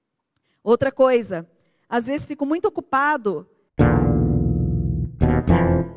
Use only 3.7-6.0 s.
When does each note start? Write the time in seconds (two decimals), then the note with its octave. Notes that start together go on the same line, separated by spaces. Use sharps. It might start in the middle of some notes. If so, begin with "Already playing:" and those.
3.79 B1 E2 A#2 D3
5.21 D#1 D#2 B2
5.47 E1 F2 E3 F3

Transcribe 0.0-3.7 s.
Outra coisa, às vezes fico muito ocupado